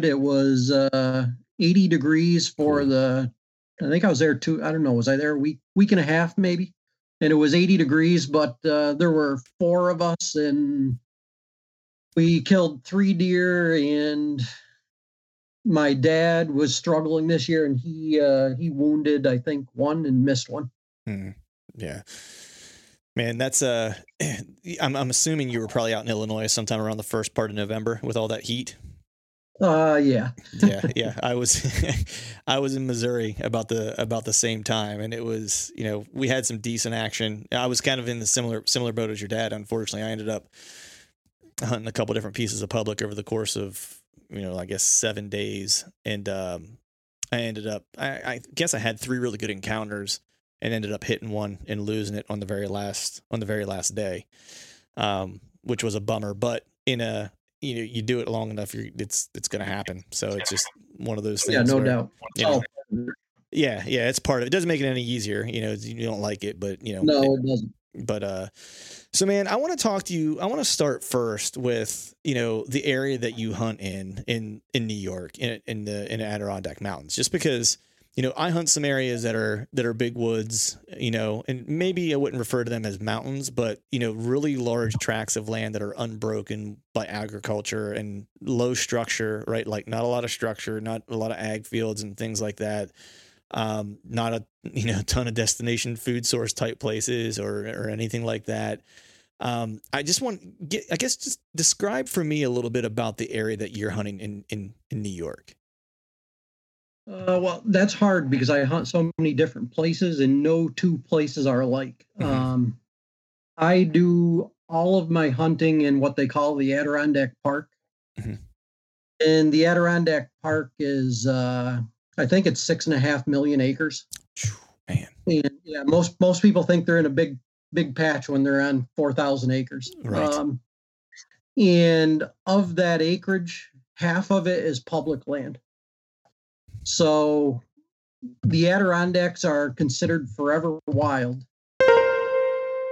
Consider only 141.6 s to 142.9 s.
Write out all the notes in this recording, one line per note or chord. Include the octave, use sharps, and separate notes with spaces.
C5
A#4
C5